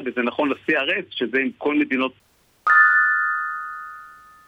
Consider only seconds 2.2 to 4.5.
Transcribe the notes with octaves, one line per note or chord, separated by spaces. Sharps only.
D#6 F6 F#6 A6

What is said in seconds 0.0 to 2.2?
וזה נכון ל-CRS, שזה עם כל מדינות